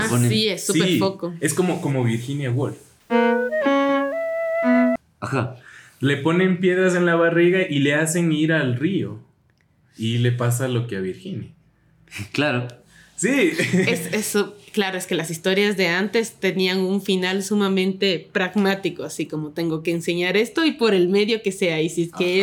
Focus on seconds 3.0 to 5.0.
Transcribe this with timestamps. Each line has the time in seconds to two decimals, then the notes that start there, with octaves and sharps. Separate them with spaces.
3.11 A#3 B4
3.50 D#5
3.62 C#4 C#5
4.12 E5
4.63 B3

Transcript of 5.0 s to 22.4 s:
Ajá. Le ponen piedras en la barriga y le hacen ir al río. Y le pasa lo que a Virginia. Claro. Sí. Es, eso, claro, es que las historias de antes tenían un final sumamente pragmático, así como tengo que enseñar esto y por el medio que sea, y si es que